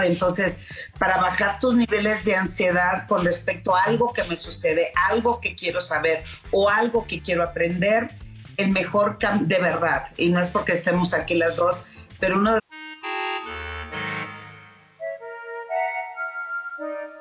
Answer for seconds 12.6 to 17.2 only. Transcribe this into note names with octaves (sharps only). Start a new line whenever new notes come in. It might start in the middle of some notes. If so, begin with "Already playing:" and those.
D#4
E4 F#4 G#4 G5 A5 A#5
D#2 A4 F#6
G#2 D#3 F#3 G#3 A4 A#6
C#5 E5
A#4
E5 F#5 A5 A#5
F6
D#4 D5